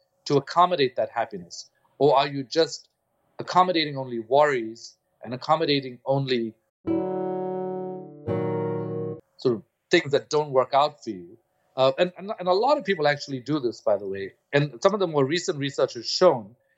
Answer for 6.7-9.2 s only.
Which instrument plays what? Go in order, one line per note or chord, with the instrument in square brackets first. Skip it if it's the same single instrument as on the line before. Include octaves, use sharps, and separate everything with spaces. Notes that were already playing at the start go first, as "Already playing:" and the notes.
[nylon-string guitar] D3 E4 [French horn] F#3
[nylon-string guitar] A#2 D#3 F#3 [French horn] A#4